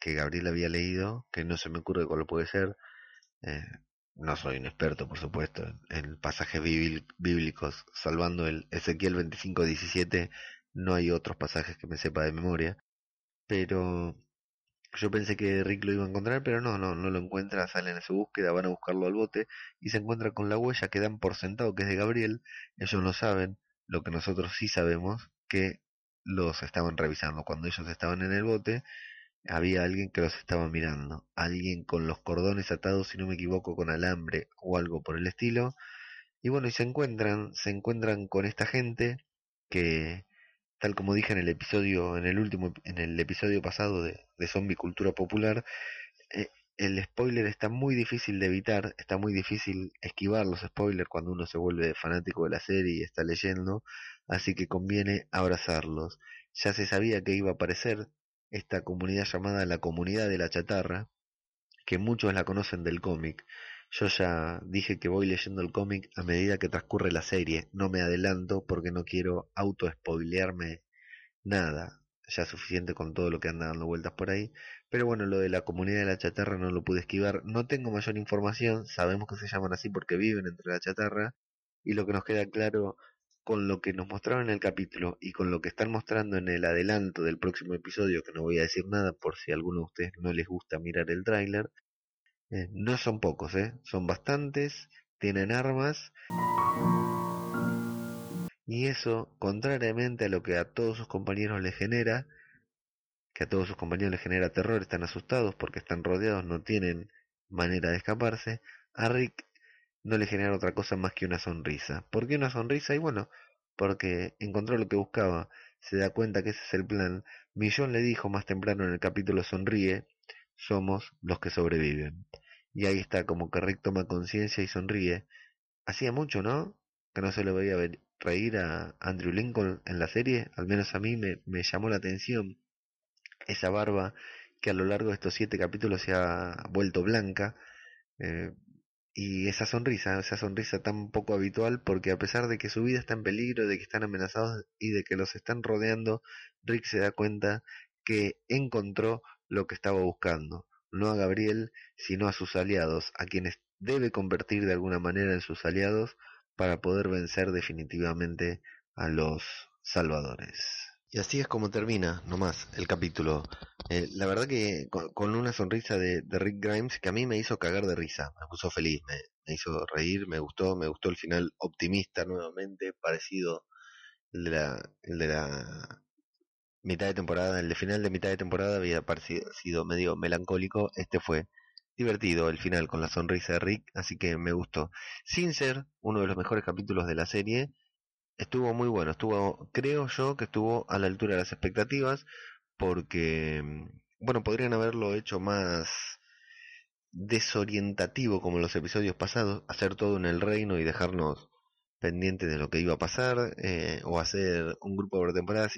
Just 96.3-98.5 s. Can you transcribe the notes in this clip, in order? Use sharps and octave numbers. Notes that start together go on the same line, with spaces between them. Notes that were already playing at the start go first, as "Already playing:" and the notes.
Already playing: A#2 F3 A#5
B5
C#6
A#2 F3
A#2 F3 F6
F3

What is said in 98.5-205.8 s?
y eso, contrariamente a lo que a todos sus compañeros les genera, que a todos sus compañeros les genera terror, están asustados porque están rodeados, no tienen manera de escaparse, a Rick no le genera otra cosa más que una sonrisa. ¿Por qué una sonrisa? Y bueno, porque encontró lo que buscaba, se da cuenta que ese es el plan. Millón le dijo más temprano en el capítulo Sonríe, somos los que sobreviven. Y ahí está, como que Rick toma conciencia y sonríe. Hacía mucho, ¿no? Que no se lo veía reír a Andrew Lincoln en la serie, al menos a mí me, me llamó la atención esa barba que a lo largo de estos siete capítulos se ha vuelto blanca, eh, y esa sonrisa, esa sonrisa tan poco habitual, porque a pesar de que su vida está en peligro, de que están amenazados y de que los están rodeando, Rick se da cuenta que encontró lo que estaba buscando, no a Gabriel, sino a sus aliados, a quienes debe convertir de alguna manera en sus aliados para poder vencer definitivamente a los salvadores. Y así es como termina, nomás, el capítulo. Eh, la verdad que con, una sonrisa de, Rick Grimes que a mí me hizo cagar de risa, me puso feliz, me, hizo reír, me gustó, me gustó el final optimista nuevamente, parecido el de la, el de la mitad de temporada, el de final de mitad de temporada había parecido, sido medio melancólico, este fue divertido el final con la sonrisa de Rick, así que me gustó. Sin ser uno de los mejores capítulos de la serie, estuvo muy bueno, estuvo, creo yo que estuvo a la altura de las expectativas, porque, bueno, podrían haberlo hecho más desorientativo como los episodios pasados, hacer todo en el reino y dejarnos pendientes de lo que iba a pasar, eh, o hacer un grupo de temporadas.